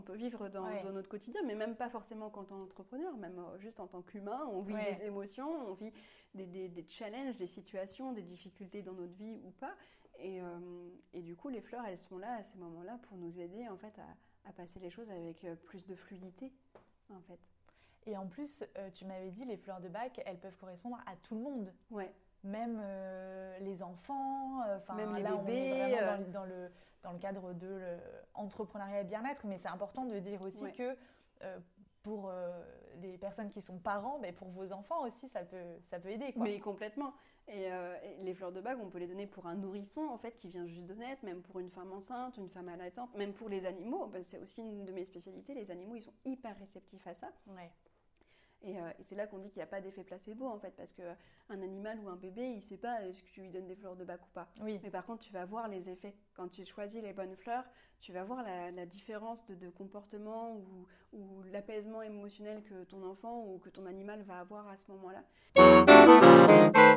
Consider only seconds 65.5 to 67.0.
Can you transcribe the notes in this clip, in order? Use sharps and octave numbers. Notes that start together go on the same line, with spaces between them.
E2 F#3 C#5
F2 A3 D4 F#4 G4 E5
A3 B3 E4
A#2 C#3 F3 G3
D3 D#3 F3 G#3
D#3 A3 B4 C5